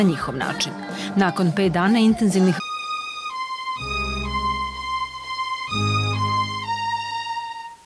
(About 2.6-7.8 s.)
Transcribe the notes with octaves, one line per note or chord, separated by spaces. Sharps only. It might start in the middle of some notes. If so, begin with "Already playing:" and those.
Already playing: D#6
C6
C2 C3 G#3 D#6
C6
C6
C6
G#1 G#2 G#3 D#6
C6
A#5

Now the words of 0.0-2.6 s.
njihov način. Nakon pet dana intenzivnih